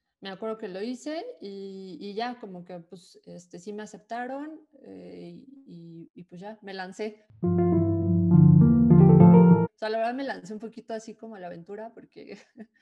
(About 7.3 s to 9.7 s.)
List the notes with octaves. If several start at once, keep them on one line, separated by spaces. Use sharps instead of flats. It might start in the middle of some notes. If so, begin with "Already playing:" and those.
G2 F3 F4
F4
G2 E3 E4
G2 F3
G2 D3 F3
E2 E3 A#3
E2 D3 F3 F4
G4
A4
A2 F3 A4
A#4
E3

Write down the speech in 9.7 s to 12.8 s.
O sea, la verdad me lancé un poquito así como a la aventura porque